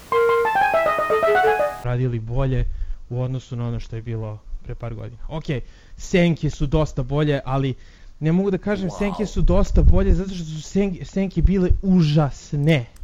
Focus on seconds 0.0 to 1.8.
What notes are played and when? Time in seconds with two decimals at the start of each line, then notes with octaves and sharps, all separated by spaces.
0.12 A#4 C6
0.29 C6
0.45 A5
0.55 G5
0.61 G#5
0.74 E5
0.86 D#5
0.99 D#5
1.10 A4 D#5
1.23 E5
1.27 G#4
1.35 F#5
1.43 A4
1.47 G#5
1.59 D5 D#5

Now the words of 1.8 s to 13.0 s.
radili bolje u odnosu na ono što je bilo pre par godina. Ok, senke su dosta bolje, ali ne mogu da kažem wow. senke su dosta bolje zato što su senke, senke bile užasne